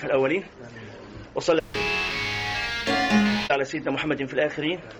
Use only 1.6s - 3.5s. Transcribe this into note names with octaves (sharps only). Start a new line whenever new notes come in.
F#3 E4 G#4
G#2 C#4
A#3
C#4 F4 D5 F#5
G#3
A#2 B3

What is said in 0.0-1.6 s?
الأولين وصل